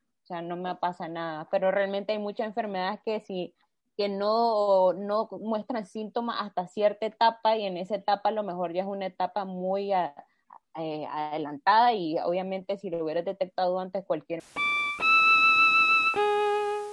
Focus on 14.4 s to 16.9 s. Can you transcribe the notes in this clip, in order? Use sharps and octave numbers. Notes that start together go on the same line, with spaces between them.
D6
E6
G#4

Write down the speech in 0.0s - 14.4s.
o sea, no me pasa nada, pero realmente hay muchas enfermedades que si que no, no muestran síntomas hasta cierta etapa y en esa etapa a lo mejor ya es una etapa muy eh, adelantada y obviamente si lo hubieras detectado antes cualquier